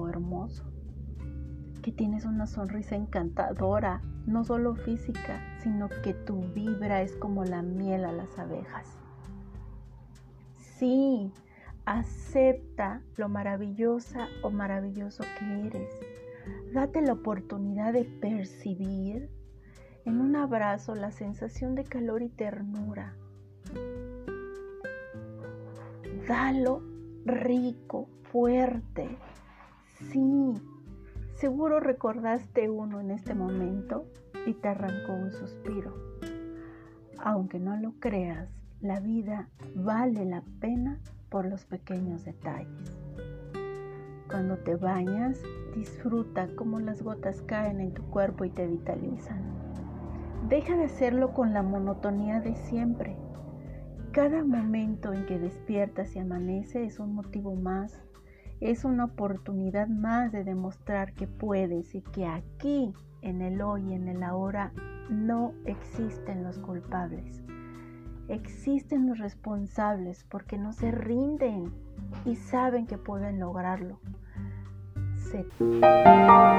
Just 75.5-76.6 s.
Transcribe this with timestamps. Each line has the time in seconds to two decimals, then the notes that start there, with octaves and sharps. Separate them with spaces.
75.60 A#2
75.82 D#5 G5
76.05 G3 F5 A5
76.28 A#5 D6